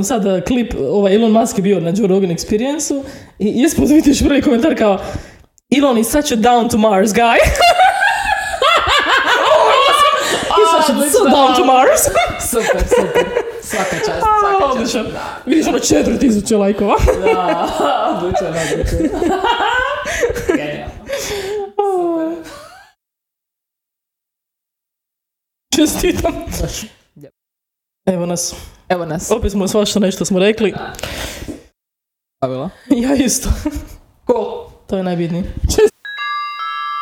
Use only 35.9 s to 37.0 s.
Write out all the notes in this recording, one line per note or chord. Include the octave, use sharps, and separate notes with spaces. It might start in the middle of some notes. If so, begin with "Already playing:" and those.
G#6
D6 G#6 C7
E6